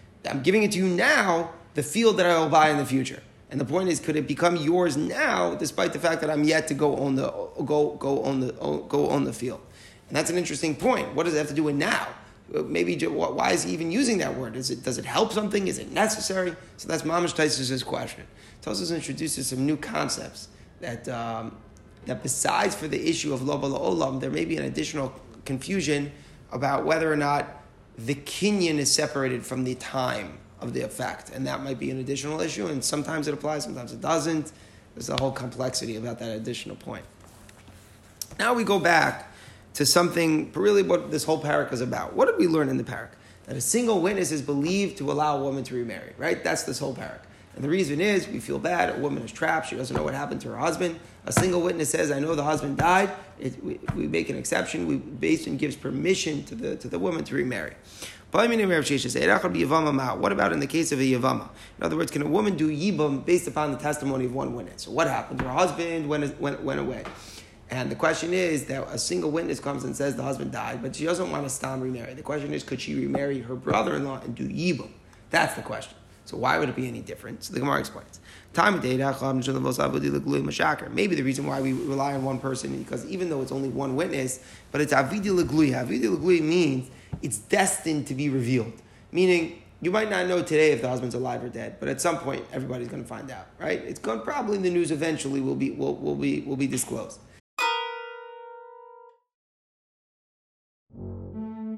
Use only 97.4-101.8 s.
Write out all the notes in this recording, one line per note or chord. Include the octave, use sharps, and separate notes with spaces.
A#4 B4 D#6
F#1
A3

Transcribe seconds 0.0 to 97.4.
I'm giving it to you now, the field that I will buy in the future. And the point is, could it become yours now, despite the fact that I'm yet to go own the go go own the go own the field? And that's an interesting point. What does it have to do with now? Maybe why is he even using that word? Is it does it help something? Is it necessary? So that's Mamish Taisus' question. Tosus introduces some new concepts that um, that besides for the issue of lo olam, there may be an additional confusion about whether or not the kinyan is separated from the time of the effect, and that might be an additional issue. And sometimes it applies, sometimes it doesn't. There's a whole complexity about that additional point. Now we go back to something, really what this whole parak is about. What did we learn in the parak? That a single witness is believed to allow a woman to remarry, right? That's this whole parak. And the reason is we feel bad. A woman is trapped. She doesn't know what happened to her husband. A single witness says, I know the husband died. It, we, we, make an exception. We and gives permission to the, to the woman to remarry. What about in the case of a Yavama? In other words, can a woman do Yibam based upon the testimony of one witness? So what happened? Her husband went, went, went away. And the question is that a single witness comes and says the husband died, but she doesn't want to stop remarry. The question is, could she remarry her brother-in-law and do yibum? That's the question. So why would it be any different? So the Gemara explains. Maybe the reason why we rely on one person because even though it's only one witness, but it's avidi legluya. Avidi legluya means it's destined to be revealed. Meaning, you might not know today if the husband's alive or dead, but at some point everybody's going to find out, right? It's going probably in the news eventually will be will, will be will be disclosed.